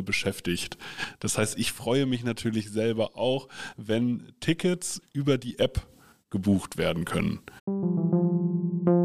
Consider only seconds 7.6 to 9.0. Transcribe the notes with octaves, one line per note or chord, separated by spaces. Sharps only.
G3
F3
E3
F3
F3